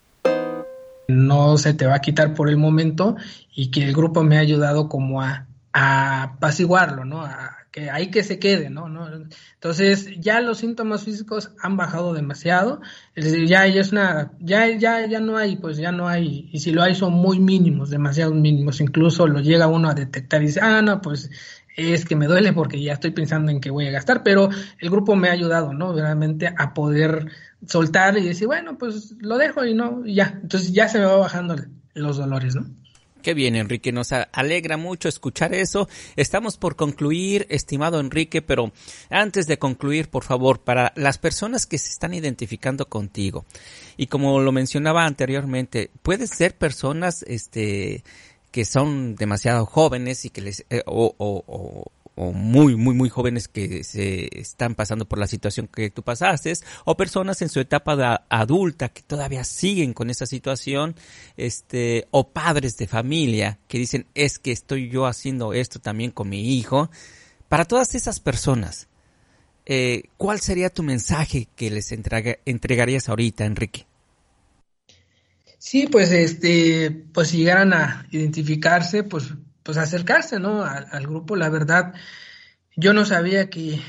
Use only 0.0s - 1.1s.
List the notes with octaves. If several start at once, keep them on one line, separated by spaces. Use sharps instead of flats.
E3 B3 D#4 C5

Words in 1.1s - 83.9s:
no se te va a quitar por el momento y que el grupo me ha ayudado como a, a apaciguarlo, ¿no? A, que ahí que se quede, ¿no? ¿no? Entonces, ya los síntomas físicos han bajado demasiado, es decir, ya, ya es una, ya, ya, ya no hay, pues ya no hay, y si lo hay son muy mínimos, demasiado mínimos, incluso lo llega uno a detectar y dice, ah, no, pues es que me duele porque ya estoy pensando en que voy a gastar, pero el grupo me ha ayudado, ¿no? Realmente a poder soltar y decir, bueno, pues lo dejo y no, y ya, entonces ya se me va bajando los dolores, ¿no? Qué bien, Enrique, nos alegra mucho escuchar eso. Estamos por concluir, estimado Enrique, pero antes de concluir, por favor, para las personas que se están identificando contigo, y como lo mencionaba anteriormente, pueden ser personas, este, que son demasiado jóvenes y que les, eh, o, o, o muy, muy, muy jóvenes que se están pasando por la situación que tú pasaste, o personas en su etapa de adulta que todavía siguen con esa situación, este, o padres de familia que dicen, es que estoy yo haciendo esto también con mi hijo. Para todas esas personas, eh, ¿cuál sería tu mensaje que les entregarías ahorita, Enrique? Sí, pues este, pues si llegaran a identificarse, pues pues acercarse, ¿no? Al, grupo, la verdad, yo no sabía que